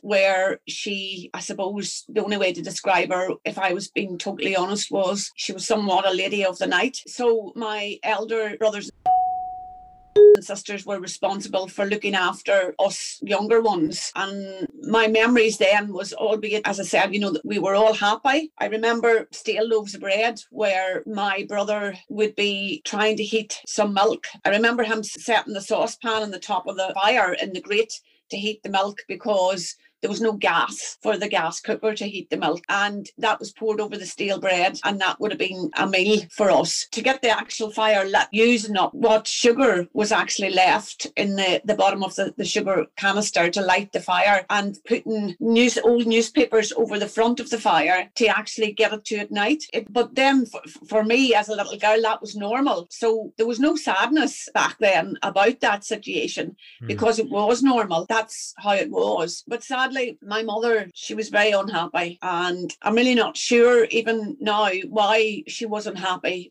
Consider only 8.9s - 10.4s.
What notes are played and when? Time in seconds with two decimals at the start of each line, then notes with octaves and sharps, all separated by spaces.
9.06 F#5
10.16 G#4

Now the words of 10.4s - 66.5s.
and sisters were responsible for looking after us younger ones. And my memories then was, albeit, as I said, you know, that we were all happy. I remember stale loaves of bread where my brother would be trying to heat some milk. I remember him setting the saucepan on the top of the fire in the grate to heat the milk because there was no gas for the gas cooker to heat the milk. And that was poured over the stale bread. And that would have been a meal for us. To get the actual fire lit, using up what sugar was actually left in the, the bottom of the, the sugar canister to light the fire and putting news old newspapers over the front of the fire to actually get it to at night. It, but then for, for me as a little girl, that was normal. So there was no sadness back then about that situation mm. because it was normal. That's how it was. But sadly, sadly, my mother, she was very unhappy. And I'm really not sure even now why she was unhappy,